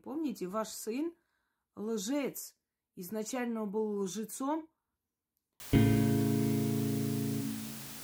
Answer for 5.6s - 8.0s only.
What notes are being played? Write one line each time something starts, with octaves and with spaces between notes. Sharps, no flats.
A2 C#3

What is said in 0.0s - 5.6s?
Помните, ваш сын лжец. Изначально он был лжецом,